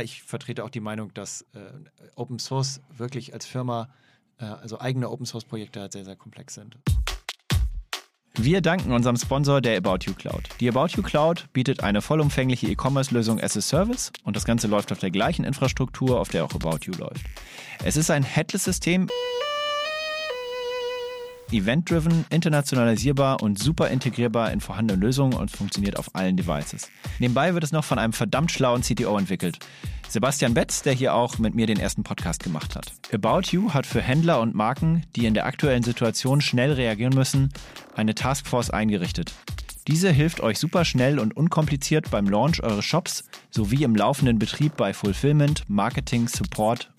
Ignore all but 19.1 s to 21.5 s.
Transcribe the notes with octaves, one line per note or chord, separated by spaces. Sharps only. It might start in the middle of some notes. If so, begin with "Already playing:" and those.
Already playing: B4
D5
D#5
B4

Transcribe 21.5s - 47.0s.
event-driven, internationalisierbar und super integrierbar in vorhandene Lösungen und funktioniert auf allen Devices. Nebenbei wird es noch von einem verdammt schlauen CTO entwickelt. Sebastian Betz, der hier auch mit mir den ersten Podcast gemacht hat. About You hat für Händler und Marken, die in der aktuellen Situation schnell reagieren müssen, eine Taskforce eingerichtet. Diese hilft euch super schnell und unkompliziert beim Launch eures Shops sowie im laufenden Betrieb bei Fulfillment, Marketing, Support